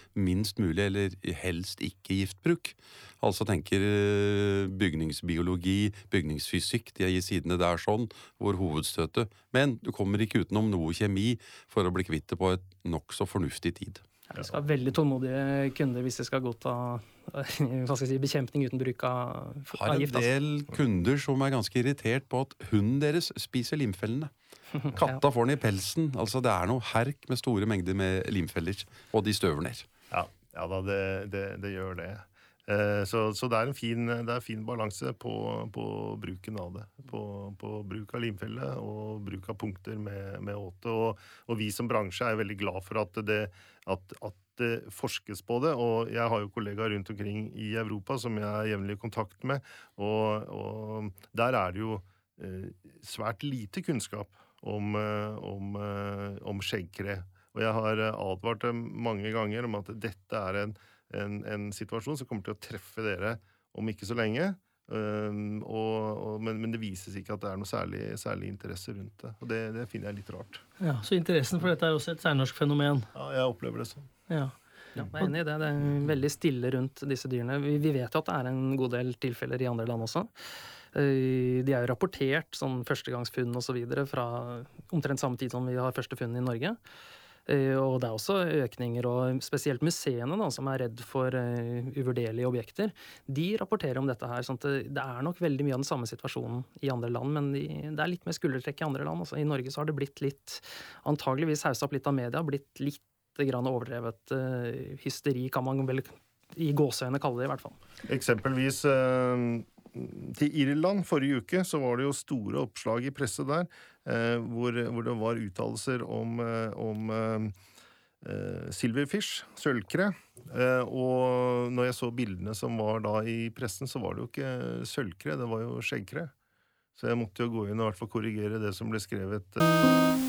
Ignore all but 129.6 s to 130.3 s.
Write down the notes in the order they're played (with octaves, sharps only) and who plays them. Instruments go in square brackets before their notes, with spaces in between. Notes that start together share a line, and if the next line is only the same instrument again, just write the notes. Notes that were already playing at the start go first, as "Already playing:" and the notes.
Already playing: [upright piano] E3 [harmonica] D#4
[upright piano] C4